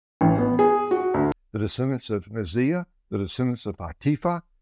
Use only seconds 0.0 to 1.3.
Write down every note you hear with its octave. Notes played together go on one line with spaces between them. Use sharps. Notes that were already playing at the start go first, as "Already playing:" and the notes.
A1
B3
G#4
F#4
D2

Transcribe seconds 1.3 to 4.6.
the descendants of Neziah, the descendants of Hatipha,